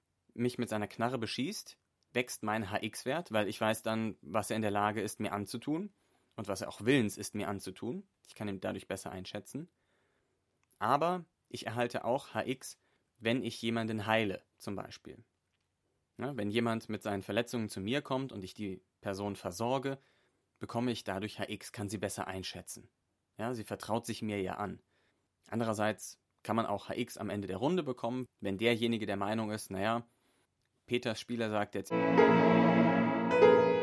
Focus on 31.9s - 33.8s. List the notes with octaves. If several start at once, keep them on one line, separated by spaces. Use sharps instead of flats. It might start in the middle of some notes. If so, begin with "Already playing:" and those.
Already playing: A#2 F3 A#3 C#4 E4 A4 B4
G#4 A#4
B4
G#4 A#4